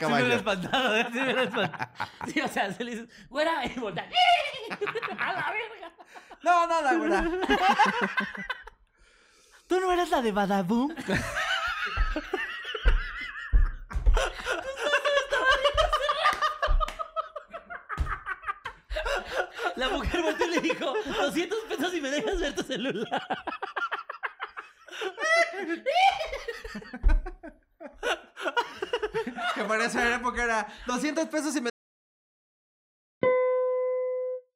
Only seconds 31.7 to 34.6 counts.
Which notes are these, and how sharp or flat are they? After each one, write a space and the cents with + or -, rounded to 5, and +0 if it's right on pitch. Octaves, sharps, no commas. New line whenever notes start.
B4 +45